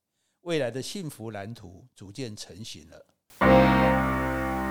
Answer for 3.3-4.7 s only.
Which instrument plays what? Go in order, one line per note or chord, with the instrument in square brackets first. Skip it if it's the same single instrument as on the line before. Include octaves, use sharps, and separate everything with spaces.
[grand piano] C2 C3 [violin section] A#3 D#4 G4 C5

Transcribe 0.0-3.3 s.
未来的幸福蓝图逐渐成型了，